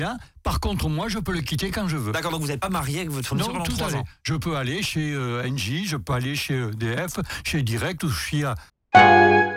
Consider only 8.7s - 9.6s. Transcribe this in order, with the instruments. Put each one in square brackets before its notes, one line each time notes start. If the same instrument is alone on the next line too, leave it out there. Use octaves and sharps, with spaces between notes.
[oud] G2 F4 G#4 [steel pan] F#5 [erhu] G#5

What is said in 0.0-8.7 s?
là. Par contre, moi, je peux le quitter quand je veux. D'accord, donc vous n'êtes pas marié avec votre fournisseur Non, pendant tout 3 ans. Je peux aller chez euh, je peux aller chez EDF, chez Direct ou chez